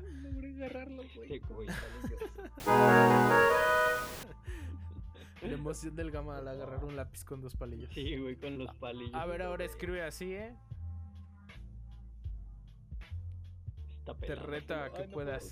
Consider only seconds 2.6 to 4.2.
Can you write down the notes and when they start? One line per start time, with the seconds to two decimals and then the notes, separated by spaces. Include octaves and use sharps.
2.66 B2 G#3 D#4 G#4 B4
2.87 A#4 C#5
3.09 G#4 B4
3.29 A#4 C#5
3.50 B4 D#5